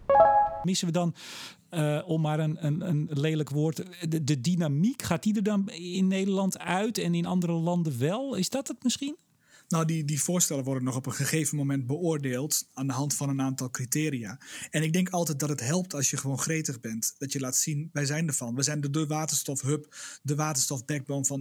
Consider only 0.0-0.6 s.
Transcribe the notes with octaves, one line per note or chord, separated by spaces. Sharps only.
C#5
G#5
E5
G#5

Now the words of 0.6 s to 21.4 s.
Missen we dan, uh, om maar een, een, een lelijk woord, de, de dynamiek, gaat die er dan in Nederland uit en in andere landen wel? Is dat het misschien? Nou, die, die voorstellen worden nog op een gegeven moment beoordeeld aan de hand van een aantal criteria. En ik denk altijd dat het helpt als je gewoon gretig bent. Dat je laat zien, wij zijn ervan. We zijn de, de waterstofhub, de waterstofbackbone van...